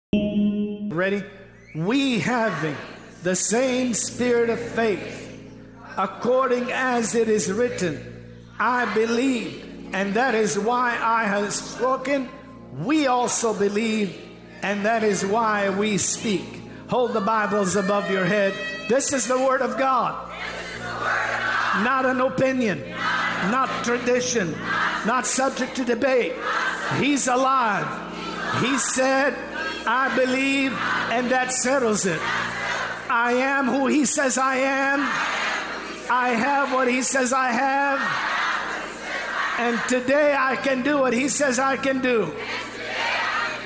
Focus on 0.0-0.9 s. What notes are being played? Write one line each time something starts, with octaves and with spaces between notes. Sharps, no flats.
G#3